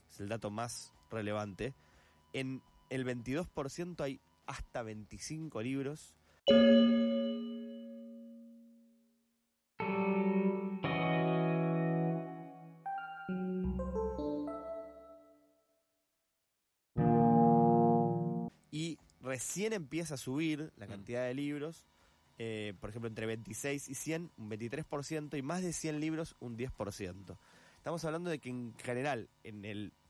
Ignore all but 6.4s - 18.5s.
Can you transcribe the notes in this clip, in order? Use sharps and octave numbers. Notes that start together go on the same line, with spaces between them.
A#3 G#4 C#5 F#7
F#3 G3 A4
E3 C#4 F#4 D#5
G5
F6
F#3
C2
C5
A4
D4
E5
A#2 D#3 F3 D4